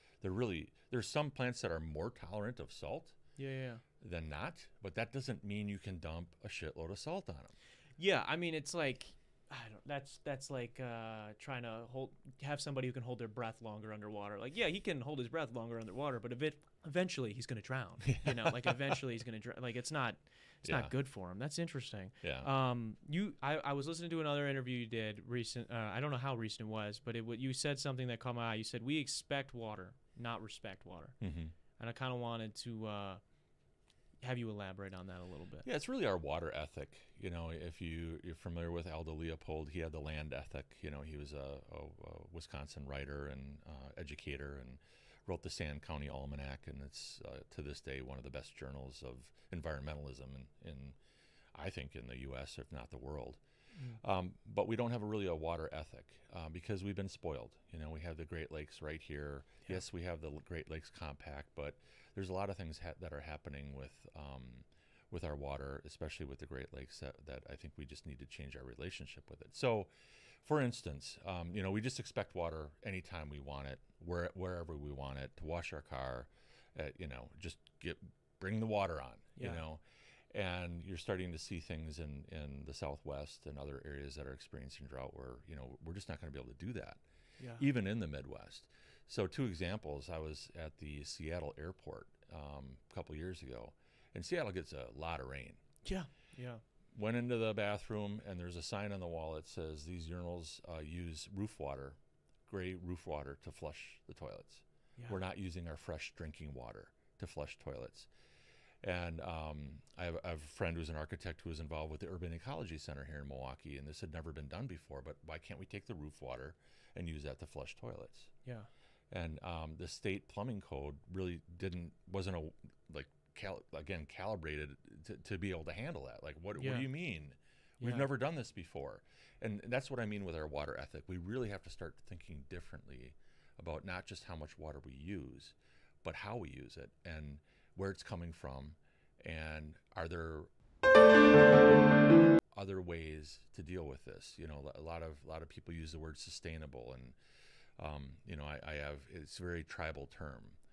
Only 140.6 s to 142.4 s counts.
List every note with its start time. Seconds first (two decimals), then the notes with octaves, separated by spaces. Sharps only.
140.83 C5
140.95 A3 D5
141.09 C5
141.14 D4
141.24 D5
141.34 D3 C5
141.52 D3
141.71 A3
141.91 D4
142.10 E3